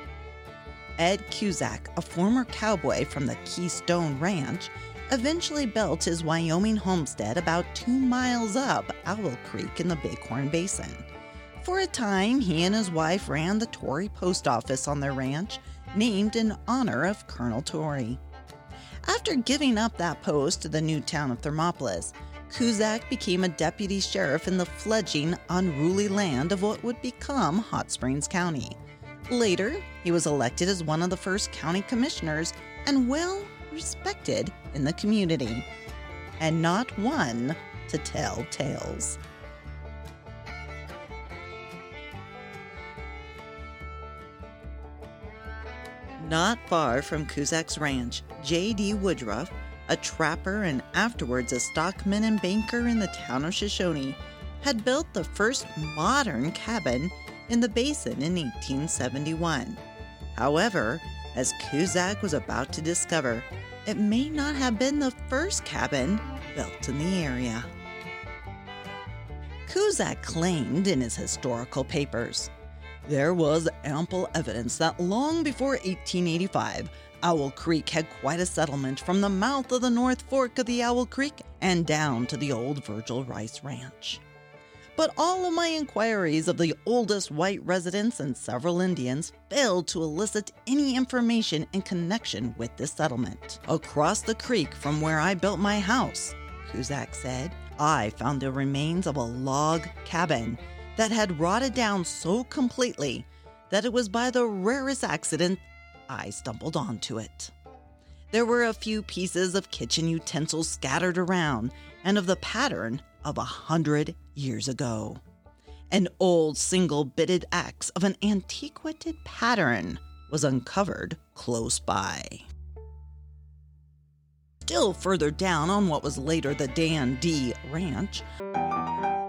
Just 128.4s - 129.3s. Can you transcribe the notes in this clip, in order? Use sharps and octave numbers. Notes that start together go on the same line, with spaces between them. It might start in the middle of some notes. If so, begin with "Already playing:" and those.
Already playing: G3
E2 G5
E2 D6
A#5
G3
G5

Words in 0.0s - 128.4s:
Ed Cusack, a former cowboy from the Keystone Ranch, eventually built his Wyoming homestead about two miles up Owl Creek in the Bighorn Basin. For a time, he and his wife ran the Torrey Post Office on their ranch named in honor of Colonel Torrey. After giving up that post to the new town of Thermopolis, Cusack became a deputy sheriff in the fledgling, unruly land of what would become Hot Springs County. Later, he was elected as one of the first county commissioners and well respected in the community, and not one to tell tales. Not far from Cusack's ranch, J.D. Woodruff, a trapper and afterwards a stockman and banker in the town of Shoshone, had built the first modern cabin in the basin in 1871. However, as Cusack was about to discover, it may not have been the first cabin built in the area. Cusack claimed in his historical papers there was ample evidence that long before 1885, Owl Creek had quite a settlement from the mouth of the North Fork of the Owl Creek and down to the old Virgil Rice Ranch. But all of my inquiries of the oldest white residents and several Indians failed to elicit any information in connection with this settlement. Across the creek from where I built my house, Cusack said, I found the remains of a log cabin that had rotted down so completely that it was by the rarest accident I stumbled onto it. There were a few pieces of kitchen utensils scattered around and of the pattern of a hundred years ago. An old single bitted axe of an antiquated pattern was uncovered close by. Still further down on what was later the Dan D Ranch,